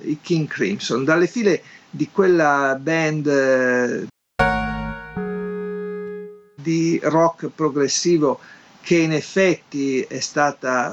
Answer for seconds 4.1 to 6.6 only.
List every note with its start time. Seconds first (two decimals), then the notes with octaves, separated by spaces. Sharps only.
4.39 G#1 D#3 A3 A#4 C#5 F#5
5.17 F#3 G#4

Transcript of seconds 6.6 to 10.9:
di rock progressivo che in effetti è stata